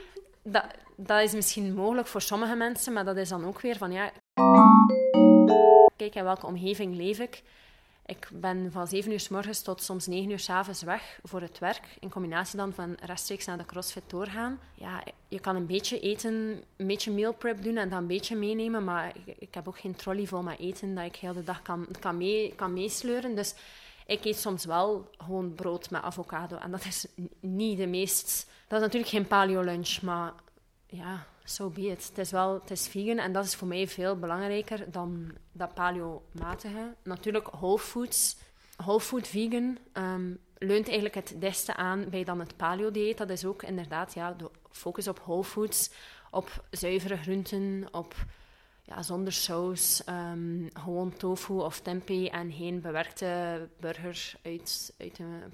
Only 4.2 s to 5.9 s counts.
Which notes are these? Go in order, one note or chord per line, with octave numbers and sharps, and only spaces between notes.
G3 C4 B4 E5 A#5 D6
G#3 A#3 C#4 A5 C#6 E6
C5
G3 A#3 D#4 C#5
G#4 A4 E5 F#5 A5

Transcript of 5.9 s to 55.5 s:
kijk in welke omgeving leef ik. Ik ben van 7 uur s morgens tot soms 9 uur s avonds weg voor het werk. In combinatie dan van rechtstreeks naar de CrossFit doorgaan. Ja, je kan een beetje eten, een beetje meal prep doen en dan een beetje meenemen. Maar ik, heb ook geen trolley vol met eten dat ik heel de dag kan, kan, mee, kan meesleuren. Dus ik eet soms wel gewoon brood met avocado. En dat is niet de meest... Dat is natuurlijk geen paleo lunch, maar ja, so be it. Het is wel het is vegan en dat is voor mij veel belangrijker dan dat paleo-matige. Natuurlijk, whole foods, whole food vegan um, leunt eigenlijk het beste aan bij dan het paleo-dieet. Dat is ook inderdaad ja, de focus op whole foods, op zuivere groenten, op ja, zonder saus, um, gewoon tofu of tempeh en geen bewerkte burger uit, uit een